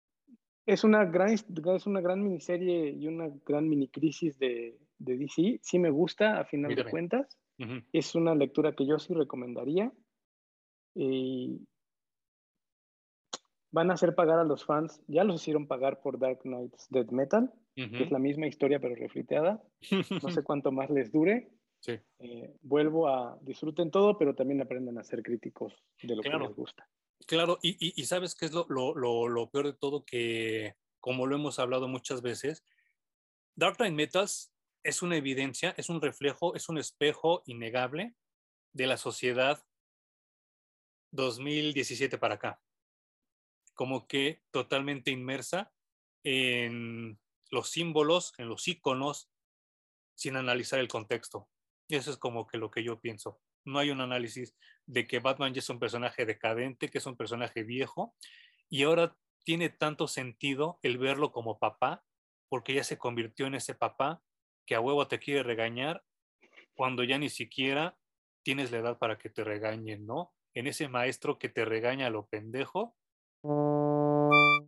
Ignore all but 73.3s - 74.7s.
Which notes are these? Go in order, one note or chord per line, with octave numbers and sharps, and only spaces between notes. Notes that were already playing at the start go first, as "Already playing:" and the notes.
D3
D6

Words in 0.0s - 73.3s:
es, una gran, es una gran miniserie y una gran mini crisis de, de DC. Sí me gusta, a final de cuentas. Es una lectura que yo sí recomendaría. Y van a hacer pagar a los fans, ya los hicieron pagar por Dark Knight's Dead Metal, que es la misma historia pero refriteada. No sé cuánto más les dure. Eh, vuelvo a disfruten todo, pero también aprendan a ser críticos de lo que les gusta. Claro, y, y, sabes qué es lo, lo, lo, peor de todo, que como lo hemos hablado muchas veces, Dark Knight Metals es una evidencia, es un reflejo, es un espejo innegable de la sociedad 2017 para acá. Como que totalmente inmersa en los símbolos, en los iconos, sin analizar el contexto. Y eso es como que lo que yo pienso. No hay un análisis de que Batman ya es un personaje decadente, que es un personaje viejo, y ahora tiene tanto sentido el verlo como papá, porque ya se convirtió en ese papá que a huevo te quiere regañar cuando ya ni siquiera tienes la edad para que te regañen, ¿no? En ese maestro que te regaña a lo pendejo